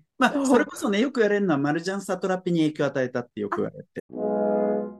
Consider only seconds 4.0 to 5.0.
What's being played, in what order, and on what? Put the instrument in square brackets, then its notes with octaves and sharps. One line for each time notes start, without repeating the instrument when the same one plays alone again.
[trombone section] B1 B2 G#3 B3 F4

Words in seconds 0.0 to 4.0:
まあ、それこそね、よく言われるのは、マルジャン・サトラピに影響を与えたってよく言われて。